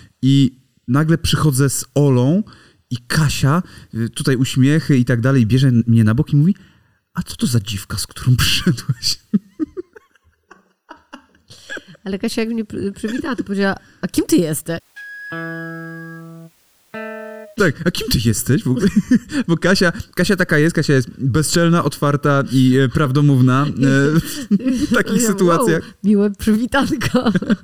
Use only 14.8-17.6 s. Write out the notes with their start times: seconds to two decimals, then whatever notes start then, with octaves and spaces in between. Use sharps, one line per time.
14.96 G#6
15.32 E3
16.94 A3 D#5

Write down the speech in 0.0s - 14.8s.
I nagle przychodzę z Olą i Kasia, y, tutaj uśmiechy i tak dalej, bierze mnie na bok i mówi a co to za dziwka, z którą przyszedłeś? Ale Kasia jak mnie przy- przywitała, to powiedziała, a kim ty jesteś?